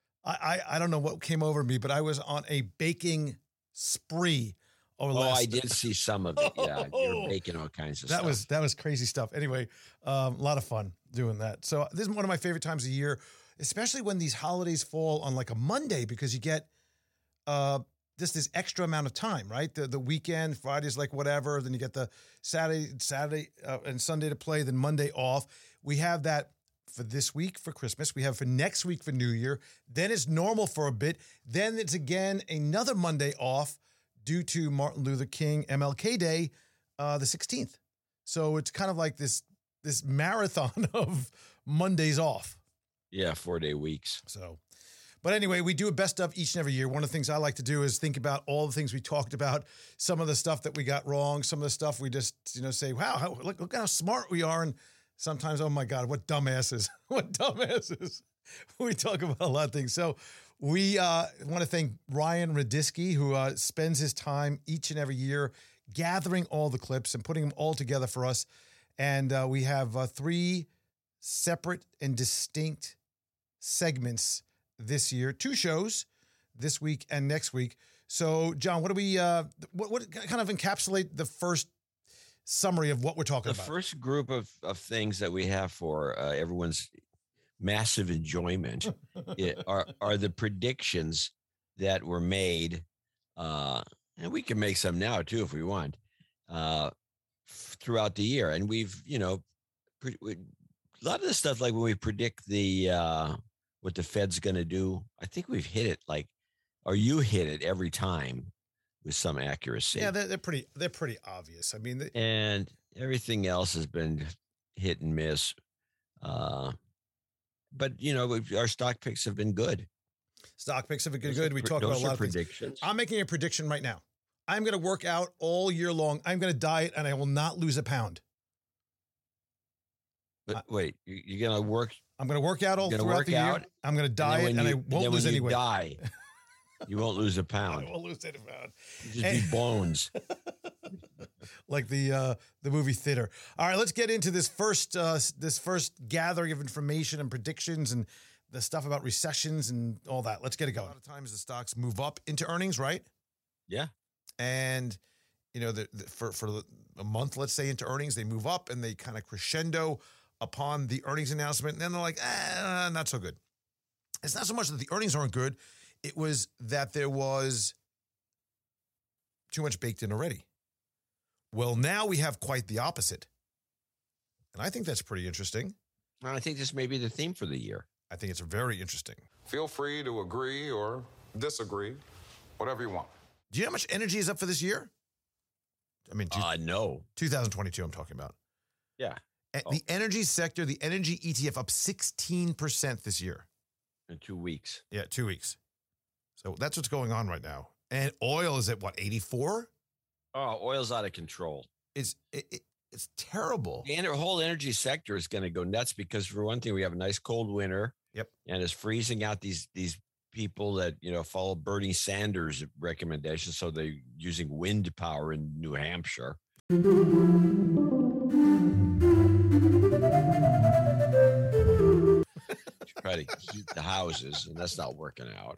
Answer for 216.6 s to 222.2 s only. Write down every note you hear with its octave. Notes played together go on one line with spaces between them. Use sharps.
F3 F4
G3 G4
F4
E3 G4
F3 E4
G3
E3
D4
C4
B3
C4
C4
B3 D4
G3
F3
G2
F2
E2 F4
G2 E4
D4
E4
F4
G4
B2 D5
E5
D3 F5
E3
D3 F5
E5
B2
F5
A2 E5
B2 E5
D5
D5
C5
A4
E2
F2 A4
E3 G4
F4
G4